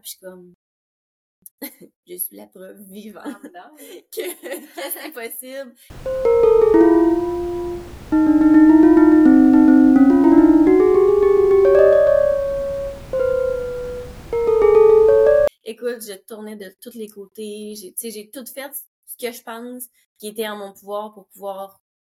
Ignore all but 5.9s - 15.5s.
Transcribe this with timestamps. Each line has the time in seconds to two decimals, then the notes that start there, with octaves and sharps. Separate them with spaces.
6.06 C5
6.25 A#4
6.43 A4
6.62 G#4
6.74 E4
6.81 F4
8.12 D#4
8.27 D4
8.41 D#4
8.54 D#4
8.69 E4
8.83 F4
8.97 D#4
9.12 D#4
9.25 C4
9.53 D#4
9.68 C4
9.96 C#4
10.10 F4
10.24 E4
10.32 D4
10.38 D#4
10.67 F#4
10.80 G#4
10.94 G4
11.09 G#4
11.23 G4
11.37 F#4
11.51 G4
11.65 C#5
11.75 D5
11.79 D#5
11.93 D5
12.07 C#5
13.13 C5
13.20 B4
14.33 A#4
14.47 A4
14.62 G#4
14.75 A4
14.90 A4
15.08 C#5
15.27 D5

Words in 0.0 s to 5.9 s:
Puis je suis comme, je suis la preuve vivante ah, que, que c'est possible.